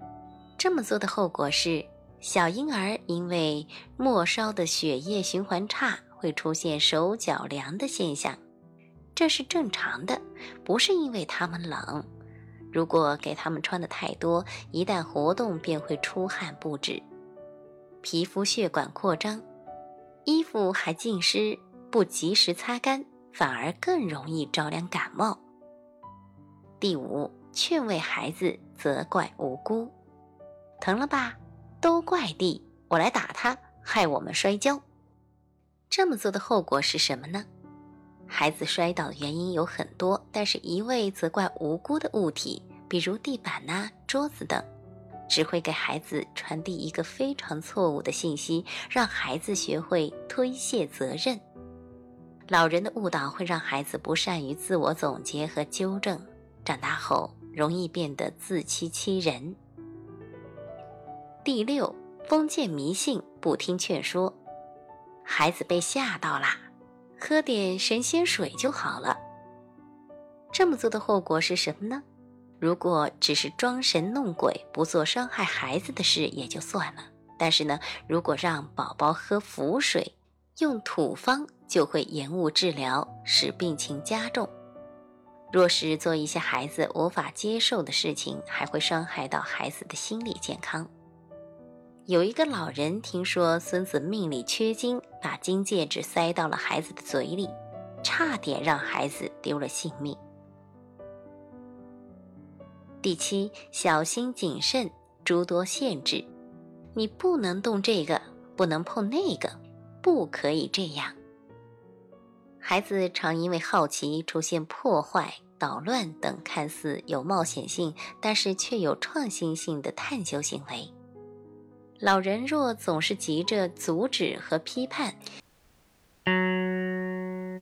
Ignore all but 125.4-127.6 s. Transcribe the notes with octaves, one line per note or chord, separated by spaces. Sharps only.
F#3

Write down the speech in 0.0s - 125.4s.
这么做的后果是，小婴儿因为末梢的血液循环差。会出现手脚凉的现象，这是正常的，不是因为他们冷。如果给他们穿的太多，一旦活动便会出汗不止，皮肤血管扩张，衣服还浸湿，不及时擦干，反而更容易着凉感冒。第五，劝慰孩子，责怪无辜，疼了吧？都怪地，我来打他，害我们摔跤。这么做的后果是什么呢？孩子摔倒的原因有很多，但是一味责怪无辜的物体，比如地板呐、桌子等，只会给孩子传递一个非常错误的信息，让孩子学会推卸责任。老人的误导会让孩子不善于自我总结和纠正，长大后容易变得自欺欺人。第六，封建迷信，不听劝说。孩子被吓到啦，喝点神仙水就好了。这么做的后果是什么呢？如果只是装神弄鬼，不做伤害孩子的事也就算了。但是呢，如果让宝宝喝符水、用土方，就会延误治疗，使病情加重。若是做一些孩子无法接受的事情，还会伤害到孩子的心理健康。有一个老人听说孙子命里缺金，把金戒指塞到了孩子的嘴里，差点让孩子丢了性命。第七，小心谨慎，诸多限制，你不能动这个，不能碰那个，不可以这样。孩子常因为好奇出现破坏。捣乱等看似有冒险性，但是却有创新性的探究行为。老人若总是急着阻止和批判，